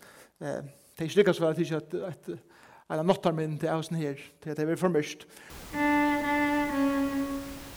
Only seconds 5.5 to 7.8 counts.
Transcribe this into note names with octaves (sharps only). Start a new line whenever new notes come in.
D4
D4
C#4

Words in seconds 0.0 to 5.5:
Det er ikke lykkes for at det ikke er eller nottarmynd av sånn her, til at det er for mørkt.